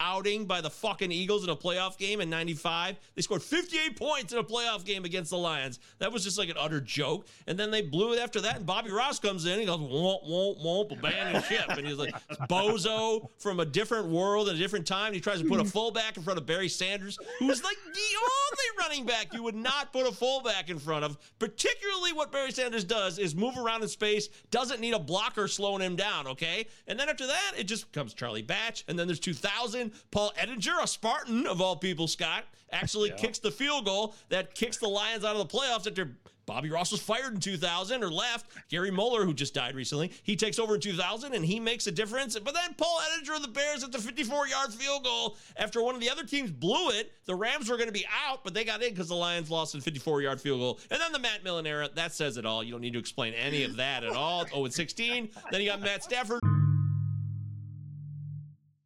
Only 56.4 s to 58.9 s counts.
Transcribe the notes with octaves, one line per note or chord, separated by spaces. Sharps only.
G#2 D3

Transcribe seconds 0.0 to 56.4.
outing by the fucking Eagles in a playoff game in 95. They scored 58 points in a playoff game against the Lions. That was just like an utter joke. And then they blew it after that. And Bobby Ross comes in. He goes, womp, womp, womp, abandon ship. And he's like, bozo from a different world at a different time. He tries to put a fullback in front of Barry Sanders, who's like the only running back you would not put a fullback in front of. Particularly what Barry Sanders does is move around in space, doesn't need a blocker slowing him down, okay? And then after that, it just becomes Charlie Batch. And then there's 2000. Paul Edinger, a Spartan of all people, Scott, actually kicks the field goal that kicks the Lions out of the playoffs after Bobby Ross was fired in 2000 or left. Gary Moeller, who just died recently, he takes over in 2000 and he makes a difference. But then Paul Edinger of the Bears at the 54 yard field goal after one of the other teams blew it. The Rams were going to be out, but they got in because the Lions lost in 54 yard field goal. And then the Matt Millen era, that says it all. You don't need to explain any of that at all. 0 and 16. Then you got Matt Stafford,